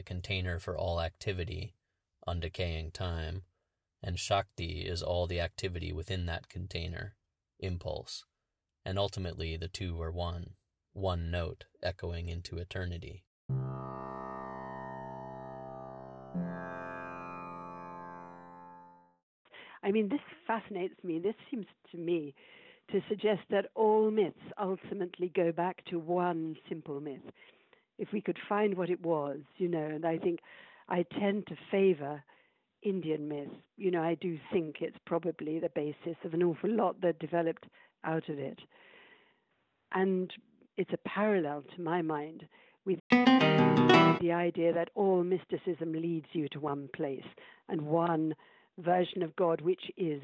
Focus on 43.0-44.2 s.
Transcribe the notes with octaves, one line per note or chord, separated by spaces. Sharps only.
B3
C4
D#3 G3 D#4
B2
B2
F#4
E3 G3 E4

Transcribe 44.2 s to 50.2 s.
the idea that all mysticism leads you to one place and one version of God, which is